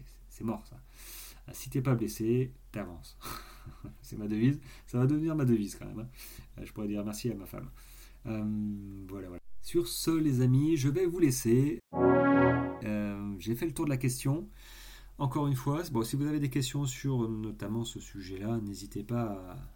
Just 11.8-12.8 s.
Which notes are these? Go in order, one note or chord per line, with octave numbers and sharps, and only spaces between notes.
E2 B2 F#3 C#4
E2 B2 F#3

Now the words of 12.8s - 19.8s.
Euh, j'ai fait le tour de la question. Encore une fois, bon, si vous avez des questions sur notamment ce sujet-là, n'hésitez pas